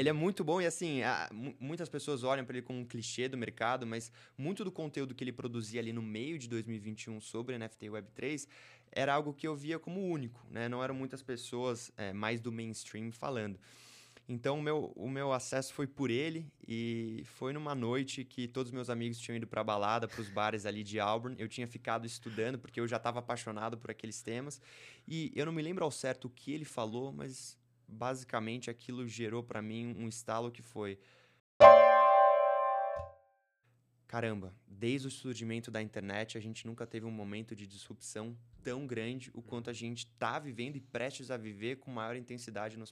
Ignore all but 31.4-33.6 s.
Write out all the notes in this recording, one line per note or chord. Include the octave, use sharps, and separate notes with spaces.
C#5 D5 E5 G5 C6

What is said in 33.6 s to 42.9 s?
caramba, desde o surgimento da internet, a gente nunca teve um momento de disrupção tão grande o quanto a gente está vivendo e prestes a viver com maior intensidade nos